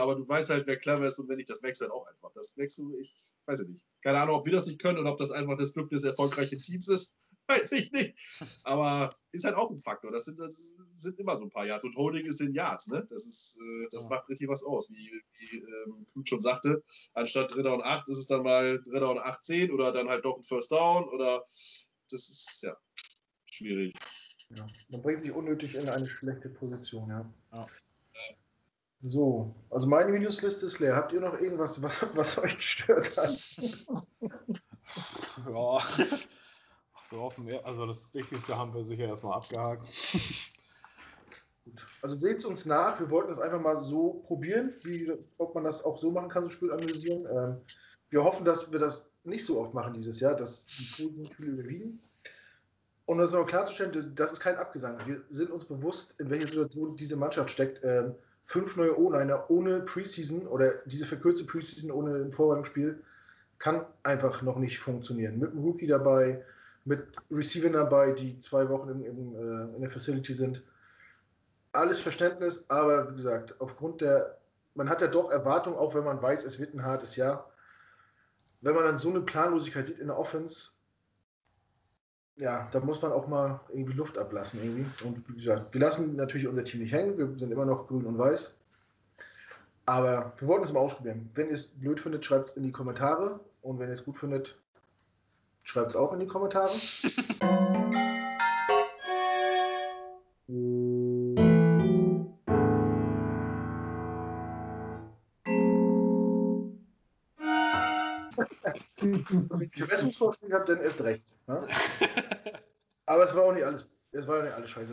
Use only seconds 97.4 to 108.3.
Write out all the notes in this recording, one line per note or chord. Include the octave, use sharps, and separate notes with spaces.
F#3 G3 C#5
A#3
G5 E6 A#6 C7
A#5 F6 G6 A6 C7
G#4 C5 F5 F#5 C#6 E7
F#4 D5 G#6
B2
E3 A3
F#3 G4
E2 A2 D3
F#3 A3 A#3 C4 G#4 C5
D#4 F5 F#5
E6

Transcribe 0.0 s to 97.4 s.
Aber du weißt halt, wer clever ist und wenn nicht, das wächst halt auch einfach. Das wächst du, ich weiß ja nicht. Keine Ahnung, ob wir das nicht können und ob das einfach das Glück des erfolgreichen Teams ist. Weiß ich nicht. Aber ist halt auch ein Faktor. Das sind, das sind immer so ein paar Yards. Und Holding ist in Yards, ne? Das ist, äh, das macht richtig was aus. Wie, wie ähm, Knut schon sagte, anstatt Dritter und Acht ist es dann mal Dritter und Acht, zehn oder dann halt doch ein First Down oder das ist ja schwierig. Ja, man bringt sich unnötig in eine schlechte Position, ja. ja. So, also meine Minusliste ist leer. Habt ihr noch irgendwas, was, was euch gestört hat? ja, so offen, also das Wichtigste haben wir sicher erstmal abgehakt. Gut. Also seht es uns nach. Wir wollten es einfach mal so probieren, wie, ob man das auch so machen kann, so Spiel analysieren. Ähm, wir hoffen, dass wir das nicht so oft machen dieses Jahr, dass die positiven Spiele überwiegen. Und das noch klarzustellen, das ist kein Abgesang. Wir sind uns bewusst, in welcher Situation diese Mannschaft steckt. Ähm, fünf neue O-Liner ohne Preseason oder diese verkürzte Preseason ohne ein Vorbereitungsspiel kann einfach noch nicht funktionieren. Mit einem Rookie dabei, mit Receivern dabei, die zwei Wochen im, im, äh, in der Facility sind. Alles Verständnis, aber wie gesagt, aufgrund der, man hat ja doch Erwartungen, auch wenn man weiß, es wird ein hartes Jahr. Wenn man dann so eine Planlosigkeit sieht in der Offense, ja, da muss man auch mal irgendwie Luft ablassen irgendwie. Und wie gesagt, wir lassen natürlich unser Team nicht hängen, wir sind immer noch grün und weiß. Aber wir wollten es mal ausprobieren. Wenn ihr es blöd findet, schreibt es in die Kommentare. Und wenn ihr es gut findet, schreibt es auch in die Kommentare.